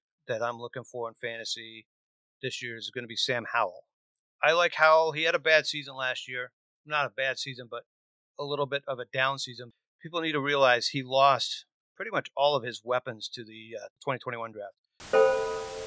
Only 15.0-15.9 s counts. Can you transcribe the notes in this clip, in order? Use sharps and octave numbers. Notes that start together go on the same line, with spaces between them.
A4 C5 D#5 G5 B5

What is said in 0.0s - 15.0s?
that I'm looking for in fantasy this year is going to be Sam Howell. I like Howell. He had a bad season last year. Not a bad season, but a little bit of a down season. People need to realize he lost pretty much all of his weapons to the uh, 2021 draft.